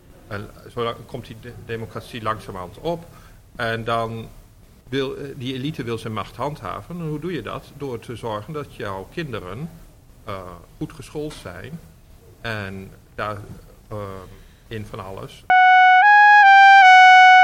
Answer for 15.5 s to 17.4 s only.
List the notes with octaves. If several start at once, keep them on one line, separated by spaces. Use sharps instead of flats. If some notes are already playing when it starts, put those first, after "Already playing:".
Already playing: F#5
G#5
G5
F#5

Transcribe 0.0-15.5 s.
En zo komt die de- democratie langzamerhand op. En dan wil, eh, die elite wil zijn macht handhaven. En hoe doe je dat? Door te zorgen dat jouw kinderen eh, goed geschoold zijn. En daar in van alles.